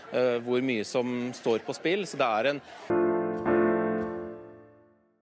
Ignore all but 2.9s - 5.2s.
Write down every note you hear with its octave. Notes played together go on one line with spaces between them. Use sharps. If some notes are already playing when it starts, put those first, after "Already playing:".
Already playing: A2 F3 A3 D4 F4
A2 F3 A3 D4 F4